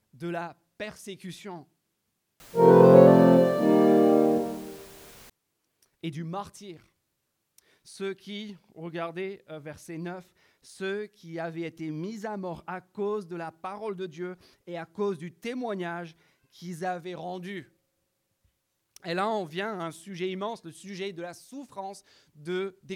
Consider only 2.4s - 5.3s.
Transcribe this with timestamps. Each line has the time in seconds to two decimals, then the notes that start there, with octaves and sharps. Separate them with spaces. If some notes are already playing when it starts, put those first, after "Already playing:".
2.56 C3 F3 A3 A#4
2.68 B4
2.80 C5
2.93 C#5
3.06 D5
3.56 D#3 G3 A#3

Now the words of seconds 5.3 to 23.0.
et du martyr. Ceux qui, regardez euh, verset 9, ceux qui avaient été mis à mort à cause de la parole de Dieu et à cause du témoignage qu'ils avaient rendu. Et là, on vient à un sujet immense, le sujet de la souffrance de, des